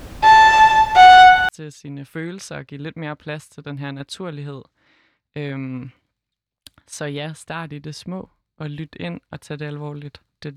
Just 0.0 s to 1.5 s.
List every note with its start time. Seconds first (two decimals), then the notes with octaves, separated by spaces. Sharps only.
0.24 A5
0.96 F#5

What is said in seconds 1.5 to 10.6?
til sine følelser, og give lidt mere plads til den her naturlighed. Øhm, så ja, start i det små, og lyt ind og tag det alvorligt, det